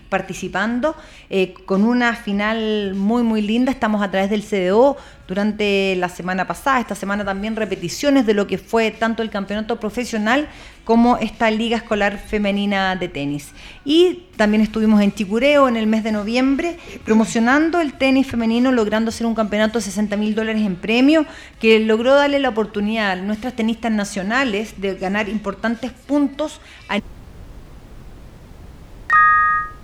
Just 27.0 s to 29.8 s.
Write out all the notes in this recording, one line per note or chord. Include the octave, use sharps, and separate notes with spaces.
D#6 G#6 A#6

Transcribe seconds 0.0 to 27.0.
participando, eh, con una final muy muy linda. Estamos a través del CDO durante la semana pasada, esta semana también repeticiones de lo que fue tanto el campeonato profesional como esta liga escolar femenina de tenis. Y también estuvimos en Chicureo en el mes de noviembre promocionando el tenis femenino, logrando hacer un campeonato de 60 mil dólares en premio, que logró darle la oportunidad a nuestras tenistas nacionales de ganar importantes puntos a